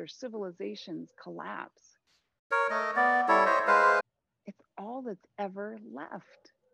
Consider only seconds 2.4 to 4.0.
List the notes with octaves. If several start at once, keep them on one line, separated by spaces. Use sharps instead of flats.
A#4 C#5
A3 D#5
B3 D5
G3 E4 A4 C#5
C5 C#5 D#5 E5
G#3 B4 C5 F5